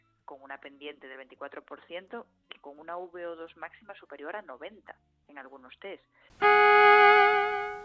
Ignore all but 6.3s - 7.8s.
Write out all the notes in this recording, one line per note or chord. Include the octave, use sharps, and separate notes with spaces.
G#4 F#5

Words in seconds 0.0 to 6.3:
con una pendiente del 24% y con una VO2 máxima superior a 90 en algunos test.